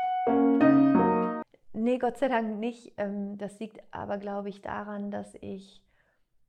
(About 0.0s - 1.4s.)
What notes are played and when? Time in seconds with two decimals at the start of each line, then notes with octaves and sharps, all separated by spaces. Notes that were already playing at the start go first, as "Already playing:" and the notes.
Already playing: F#5
0.27 A#3 C#4
0.60 C#3 D#4 D#5
0.95 F#3 A#3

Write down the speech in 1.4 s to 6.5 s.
Nee, Gott sei Dank nicht. Ähm, das liegt aber, glaube ich, daran, dass ich